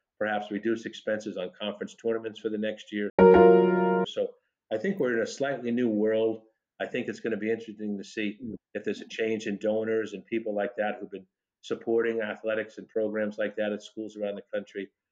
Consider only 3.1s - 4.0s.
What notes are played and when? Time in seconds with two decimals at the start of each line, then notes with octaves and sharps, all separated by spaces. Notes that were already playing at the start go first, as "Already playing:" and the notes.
3.18 F#3 A#4
3.34 F4 A#4